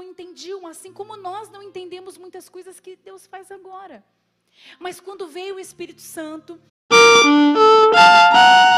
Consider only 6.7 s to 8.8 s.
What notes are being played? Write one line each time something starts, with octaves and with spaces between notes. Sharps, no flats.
A#4 D6
D4
A4
F5 A5
F#5 A#5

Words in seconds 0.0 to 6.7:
entendiam, assim como nós não entendemos muitas coisas que Deus faz agora. Mas quando veio o Espírito Santo,